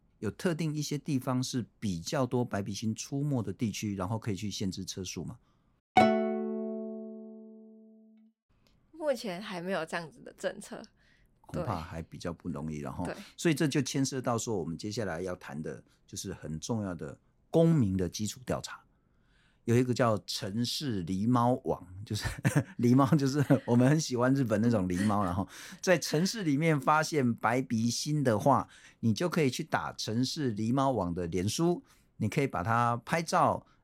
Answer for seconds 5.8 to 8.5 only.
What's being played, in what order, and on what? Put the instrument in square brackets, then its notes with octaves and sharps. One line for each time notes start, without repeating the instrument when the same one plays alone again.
[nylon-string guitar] A3 F#4 [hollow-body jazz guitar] E5 F#5